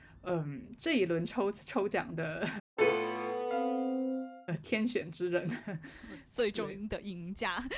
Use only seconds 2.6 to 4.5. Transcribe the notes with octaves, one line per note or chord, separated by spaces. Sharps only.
A2 B3 F4 A4 B4
C4 F5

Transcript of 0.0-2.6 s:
嗯这一轮抽抽奖的